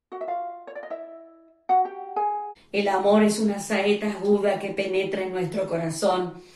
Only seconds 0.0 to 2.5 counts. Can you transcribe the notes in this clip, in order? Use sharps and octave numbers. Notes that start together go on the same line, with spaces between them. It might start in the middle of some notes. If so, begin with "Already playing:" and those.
F#4 F#5
E5
F4 F5
C#5
D5
D#5
E4 E5
F#4 F#5
G4 G5
G#4 G#5